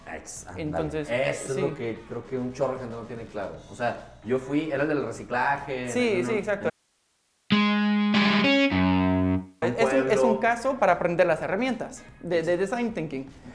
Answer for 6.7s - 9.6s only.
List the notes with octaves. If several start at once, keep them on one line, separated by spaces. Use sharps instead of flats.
G#3
G3 G#3
C#4
F#2